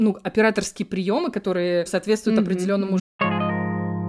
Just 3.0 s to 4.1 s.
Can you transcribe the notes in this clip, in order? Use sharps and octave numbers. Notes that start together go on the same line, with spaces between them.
G#2 F3 G#3 C#5
G#4
D#5
A#4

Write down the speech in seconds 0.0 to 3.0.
ну, операторские приемы, которые соответствуют mm-hmm, определенному mm-hmm.